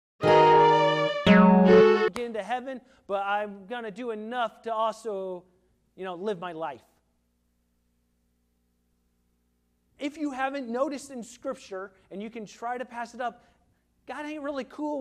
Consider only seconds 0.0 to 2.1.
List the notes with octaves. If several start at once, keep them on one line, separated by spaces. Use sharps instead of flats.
D#3 F#4 G#4 A#4 D#5
D5
F#3 G#3
F#4 A4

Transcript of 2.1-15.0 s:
get into heaven, but I'm going to do enough to also, you know, live my life? If you haven't noticed in Scripture and you can try to pass it up, God ain't really cool